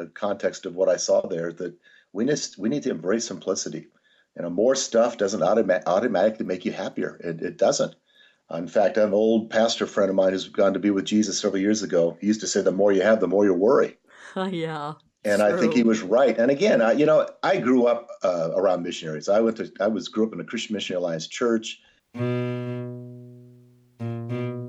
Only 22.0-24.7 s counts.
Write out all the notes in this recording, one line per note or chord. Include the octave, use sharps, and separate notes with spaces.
B2
A#2
B2